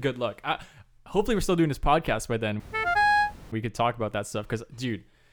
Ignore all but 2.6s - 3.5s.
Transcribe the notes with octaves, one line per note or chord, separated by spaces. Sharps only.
A4
F5
G#5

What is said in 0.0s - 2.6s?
Good luck. I, hopefully, we're still doing this podcast by then.